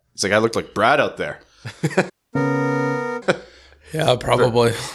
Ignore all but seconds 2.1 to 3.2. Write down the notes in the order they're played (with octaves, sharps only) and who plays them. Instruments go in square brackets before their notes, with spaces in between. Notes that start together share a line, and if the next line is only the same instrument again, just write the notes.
[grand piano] C#3 [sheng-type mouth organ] B3 A#4